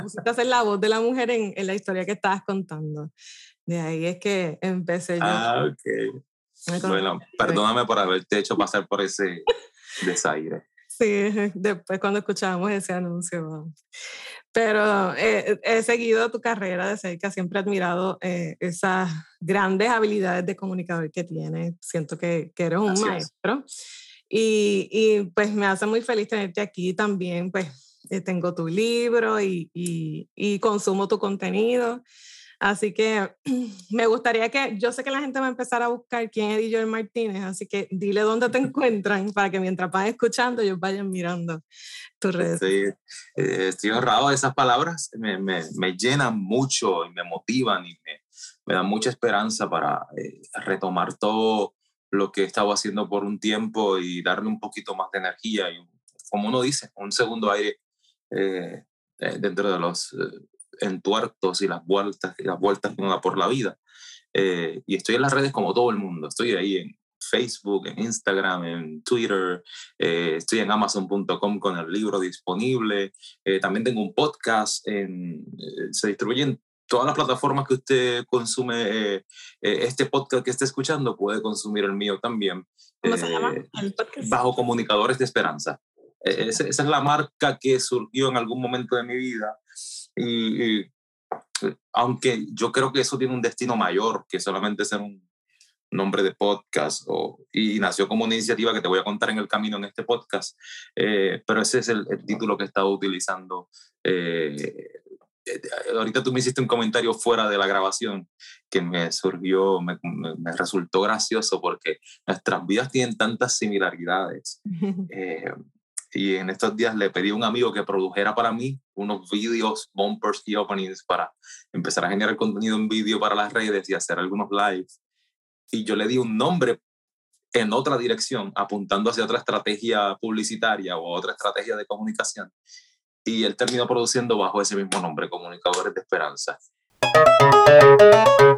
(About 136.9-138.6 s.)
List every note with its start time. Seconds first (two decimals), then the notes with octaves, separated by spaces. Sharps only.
137.03 G#5
137.15 D#3
137.26 E5
137.40 C#3
137.52 G#4
137.66 D3
137.81 C#3
137.99 G#3
138.12 A3
138.26 C#5
138.39 C#3